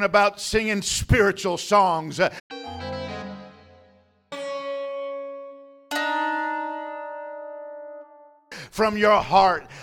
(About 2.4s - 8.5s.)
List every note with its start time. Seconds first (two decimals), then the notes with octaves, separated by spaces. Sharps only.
2.51 C#4 A#4 B4 G5
2.64 F2 B3 F5 G#5
2.80 D3 G3 E4 C5
2.93 E4
3.08 G3 G#3 A4 D#5 F#5
4.32 C#4
5.91 D4 D#4